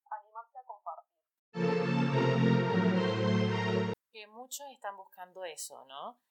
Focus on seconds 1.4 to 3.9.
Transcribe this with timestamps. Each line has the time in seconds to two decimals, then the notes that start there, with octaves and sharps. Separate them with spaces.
1.52 C#3 F3 A#3 A4 A5
1.81 A4 A5
2.08 C3 F3 A3 A#4 A#5
2.36 A#4 A#5
2.64 A2 F#3 A3 A#4 A#5
2.92 C5 C6
3.20 A2 F#3 A3 C5 C6
3.48 A#4 A#5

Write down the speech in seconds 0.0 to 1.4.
animarse a compartir.